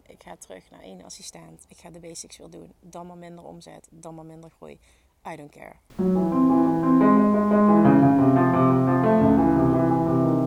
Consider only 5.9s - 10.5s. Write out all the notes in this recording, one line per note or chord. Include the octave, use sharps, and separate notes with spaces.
F#3
E3
C4
E3
E3
C4
G#3
G#3
G#3
G#3
E3
C#3
C#3
C3
F3
C3
C3
F3
A3
C#2
E3
C3
E3
E3
C3
D#3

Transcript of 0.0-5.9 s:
Ik ga terug naar één assistent. Ik ga de basics weer doen. Dan maar minder omzet. Dan maar minder groei. I don't care.